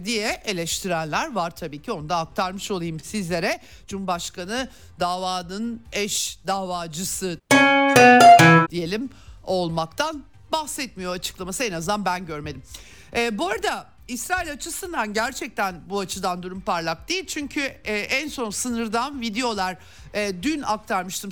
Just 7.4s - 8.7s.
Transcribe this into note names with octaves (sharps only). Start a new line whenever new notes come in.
C#4
B3
F5
E3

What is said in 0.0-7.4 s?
diye eleştirenler var tabii ki onu da aktarmış olayım sizlere. Cumhurbaşkanı davanın eş davacısı